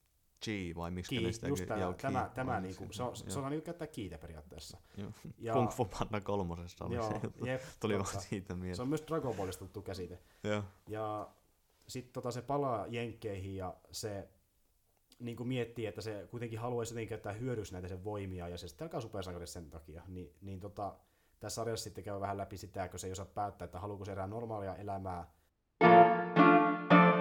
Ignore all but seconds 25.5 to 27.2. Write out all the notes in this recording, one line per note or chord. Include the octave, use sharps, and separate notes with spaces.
A2 F3 A#3 F4 A4
F3 A3 D4 F4
F3 A3 D4 A4 D5